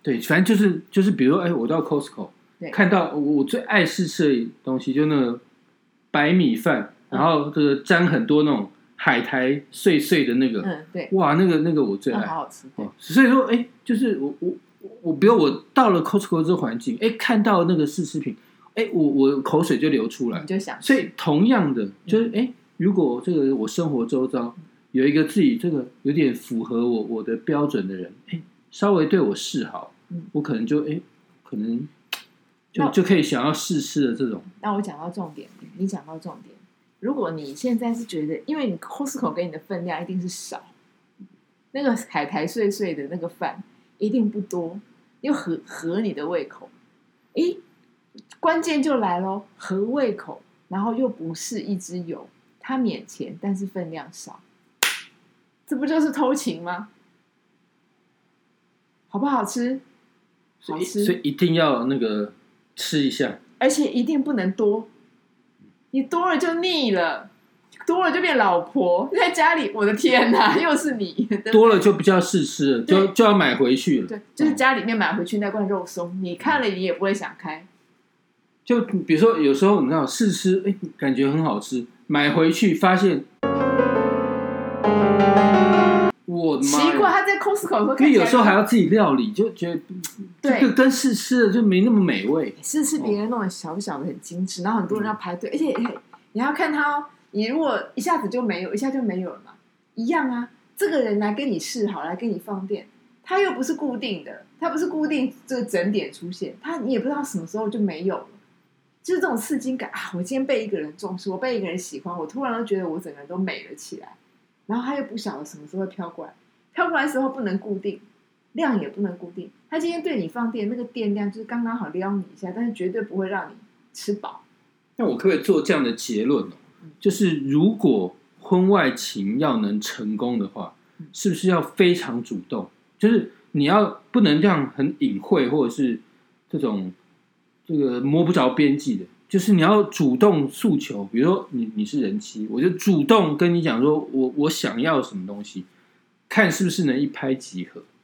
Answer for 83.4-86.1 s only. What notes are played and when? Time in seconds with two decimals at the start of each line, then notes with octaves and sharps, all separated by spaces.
83.43 F#2 D3 F#3 A#3 C#4 C#5
83.60 C4 C5
83.78 B3 B4
83.95 A3 A4
84.84 G2 D3 G3 G#3 A#3 G#4
85.01 G3 G4
85.20 G3 G4
85.36 G#3 G#4
85.54 F#4
85.73 F4
85.78 F#4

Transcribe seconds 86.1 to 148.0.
我的妈呀！奇怪，他在 Costco 的时候因为看起来，有时候还要自己料理，就觉得 对这个跟试吃的就没那么美味。试吃别人那种小小的很精致，然后很多人要排队，而且哎你还要看他哦，你如果一下子就没有，一下就没有了嘛，一样啊。这个人来跟你试好，来跟你放电，他又不是固定的，他不是固定这个整点出现，他你也不知道什么时候就没有了。就是这种刺激感啊！我今天被一个人重视，我被一个人喜欢，我突然都觉得我整个人都美了起来。然后他又不晓得什么时候会飘过来，飘过来的时候不能固定，量也不能固定。他今天对你放电，那个电量就是刚刚好撩你一下，但是绝对不会让你吃饱。那我可不可以做这样的结论？就是如果婚外情要能成功的话嗯，是不是要非常主动？就是你要不能这样很隐晦，或者是这种这个摸不着边际的，就是你要主动诉求。比如说你你是人妻，我就主动跟你讲说我我想要什么东西，看是不是能一拍即合。